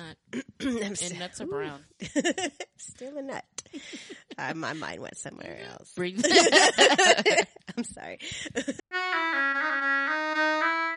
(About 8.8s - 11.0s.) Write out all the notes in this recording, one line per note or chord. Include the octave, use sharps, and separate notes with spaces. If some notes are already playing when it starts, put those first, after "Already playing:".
F#4
E4
C#4
C#4
D#4
C#4
C#4
D#4
D#4
E4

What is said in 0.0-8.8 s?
a nut. And nuts are brown. still a nut. uh, my mind went somewhere else. I'm sorry. It's